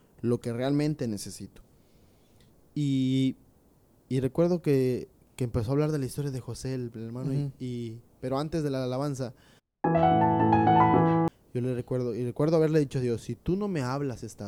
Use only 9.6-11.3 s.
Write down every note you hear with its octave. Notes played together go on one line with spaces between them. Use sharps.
E3 G#5
E5
F#5
A2
A5
A2 A5
G#5
E3 F#5
A5
B5
E3